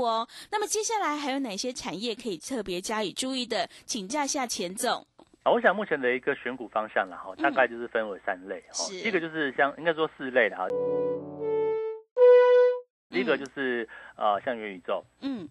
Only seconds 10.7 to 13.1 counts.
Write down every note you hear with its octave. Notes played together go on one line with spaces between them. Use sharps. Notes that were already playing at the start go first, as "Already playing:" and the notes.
Already playing: F#2 D3 B4
A4
B4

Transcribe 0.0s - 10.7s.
哦，那么接下来还有哪些产业可以特别加以注意的？请教一下钱总。啊，我想目前的一个选股方向了哈，大概就是分为三类哈。第一个就是像应该说四类的哈。